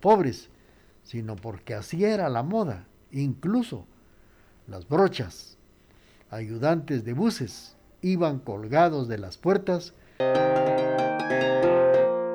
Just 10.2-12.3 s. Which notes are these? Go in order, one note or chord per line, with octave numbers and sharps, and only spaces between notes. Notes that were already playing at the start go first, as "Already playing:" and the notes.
Already playing: C3 D#5
D#3 G5
F5
D#3
G5
A#3 G5
G#5
C3
A#5
F3
A#3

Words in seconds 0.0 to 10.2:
pobres, sino porque así era la moda. Incluso las brochas, ayudantes de buses, iban colgados de las puertas,